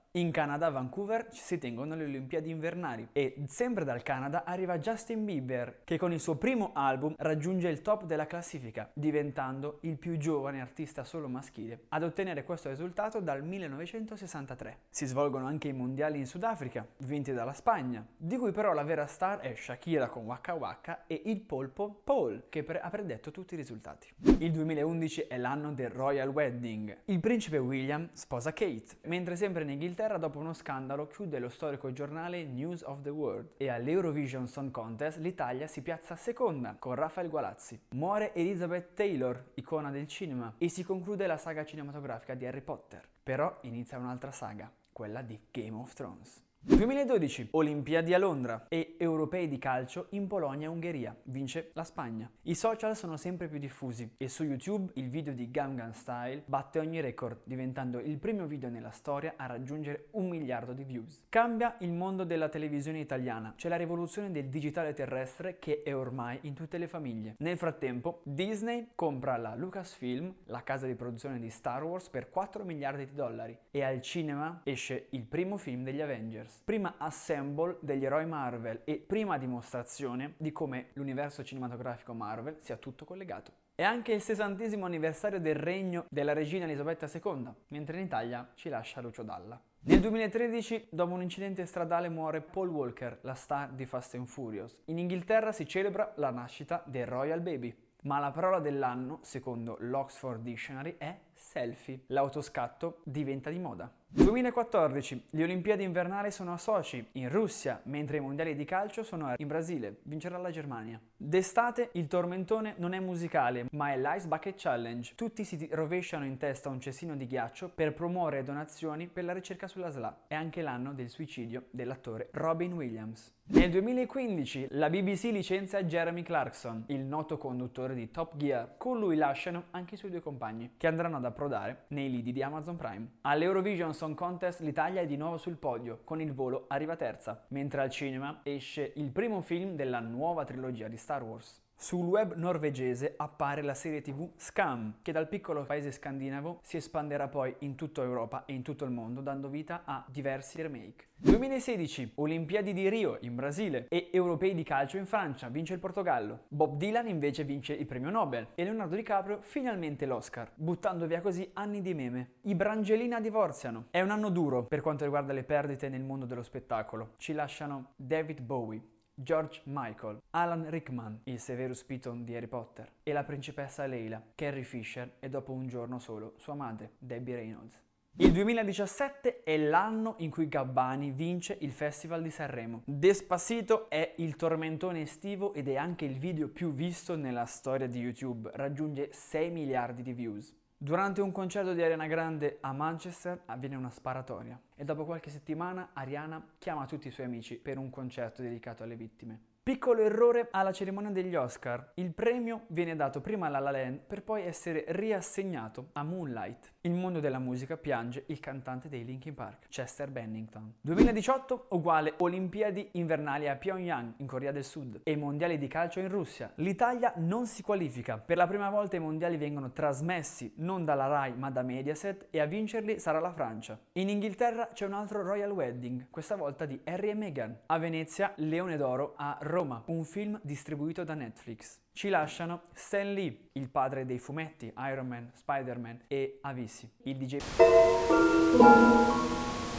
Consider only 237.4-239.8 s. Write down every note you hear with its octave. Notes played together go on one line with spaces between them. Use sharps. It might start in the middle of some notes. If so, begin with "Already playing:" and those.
F#4 A#4 E5 A#5
E4 G#4 B4
B3
A#3 B4 D#5 G#5 B5
C#6